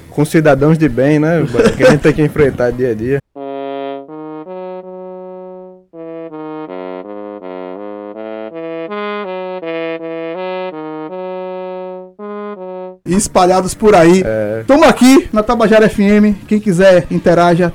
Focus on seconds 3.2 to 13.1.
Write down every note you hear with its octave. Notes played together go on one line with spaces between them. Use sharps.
C#3
D#3
F#3
F#3
E3
D#3
F#2
G#2
F#2
G#2
A2
E3
G#3
F#3
E3
E3
F#3
D#3
F#3
G#3
F#3